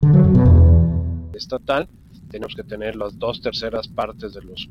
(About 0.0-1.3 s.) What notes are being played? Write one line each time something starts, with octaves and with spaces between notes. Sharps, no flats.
D3
F#3
F#2
B2
E2